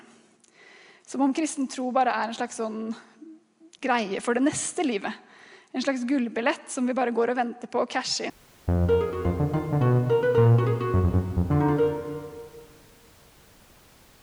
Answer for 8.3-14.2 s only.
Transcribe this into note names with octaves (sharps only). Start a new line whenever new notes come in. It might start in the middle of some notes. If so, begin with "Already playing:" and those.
F2
A#4
G#4
F#4
F2 F4
D3
D#3 F4
D3
B2 F#4
A#4
B4
A#2 A#4
F#4
G#4
F#4
F#2
F2
F#2
F2
D3 F4
D#4
F4
A#4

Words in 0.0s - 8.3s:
Som om kristen tro bare er en slags sånn greie for det neste livet. En slags gullbillett som vi bare går og venter på å cashe